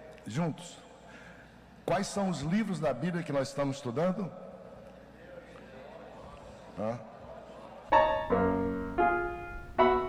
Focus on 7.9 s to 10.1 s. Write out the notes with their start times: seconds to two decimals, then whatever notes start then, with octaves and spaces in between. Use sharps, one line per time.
7.92 C#5 D#5 A5 A#5
8.30 F#2 A#3
8.98 F4 G#4
9.78 F#4 E5 F#5 B5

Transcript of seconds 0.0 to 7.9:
juntos Quais são os livros da Bíblia que nós estamos estudando? Hã?